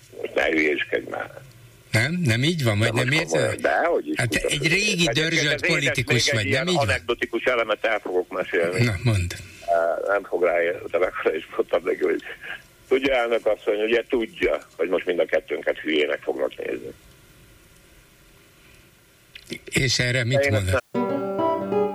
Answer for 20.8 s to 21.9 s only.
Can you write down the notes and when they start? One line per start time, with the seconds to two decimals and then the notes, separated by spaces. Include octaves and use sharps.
20.94 G3 B3
21.09 C#4
21.17 G3
21.39 G2 E4
21.61 G3
21.72 G#4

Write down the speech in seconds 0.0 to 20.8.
most ne hülyéskedj már. Nem? Nem így van? Vagy nem érzed? De, hogy is. Hát egy régi dörzsölt politikus vagy, nem így van? anekdotikus elemet el fogok mesélni. Na, mondd. nem fog rá, de mekkora is mondtam neki, hogy tudja elnök asszony, ugye tudja, hogy most mind a kettőnket hülyének fognak nézni. És erre mit mondasz?